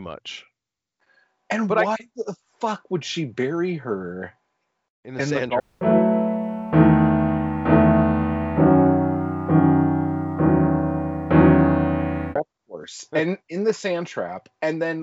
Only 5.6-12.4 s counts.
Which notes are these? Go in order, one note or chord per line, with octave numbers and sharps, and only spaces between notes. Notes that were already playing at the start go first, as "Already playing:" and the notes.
F#3 A3 E4 B4
E2 D#3 A3
E2 D#3 A3
F#2 D#3 F#3 C#4 F#4
F#2 D#3 F#3 C#4 F#4
E2 D#3 F#3 C#4
E2 D#3 F#3 C#4